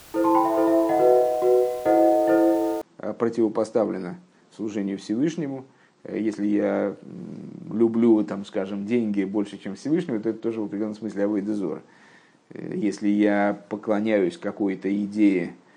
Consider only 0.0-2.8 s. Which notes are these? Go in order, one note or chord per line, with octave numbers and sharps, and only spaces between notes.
E4 A4 C5
A5 C6
G5 B5
E5
E4 A4 C5
E5
D#5 F#5
F#4 B4
F#4 B4
E4 A4 C5 D#5 F#5
E4 A4 C5